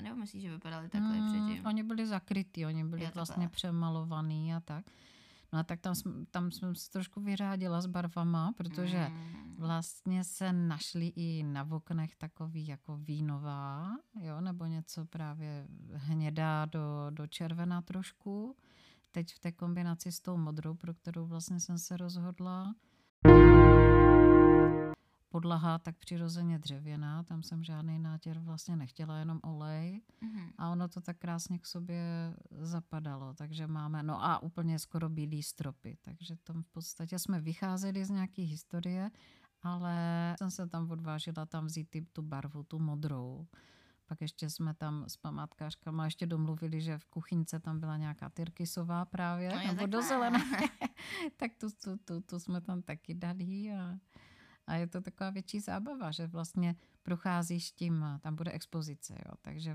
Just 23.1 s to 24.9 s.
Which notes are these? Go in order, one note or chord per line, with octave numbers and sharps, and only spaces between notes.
A1 D#3 F4